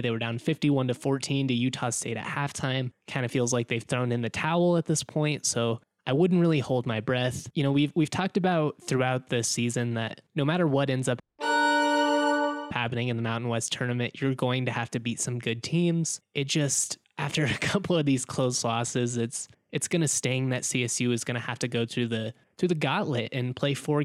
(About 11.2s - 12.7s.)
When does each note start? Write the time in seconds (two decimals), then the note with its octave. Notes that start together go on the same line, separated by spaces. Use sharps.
11.41 D4 A#4 F#6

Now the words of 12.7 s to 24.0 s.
happening in the Mountain West tournament, you're going to have to beat some good teams. It just after a couple of these close losses, it's it's going to sting that CSU is going to have to go through the through the gauntlet and play four